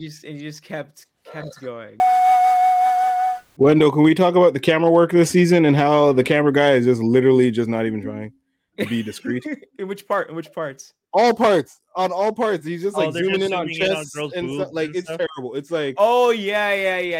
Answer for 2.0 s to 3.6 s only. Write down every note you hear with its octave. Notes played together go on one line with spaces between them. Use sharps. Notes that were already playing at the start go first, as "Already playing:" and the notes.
Already playing: F#5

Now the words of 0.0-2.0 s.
he just and he just kept kept going.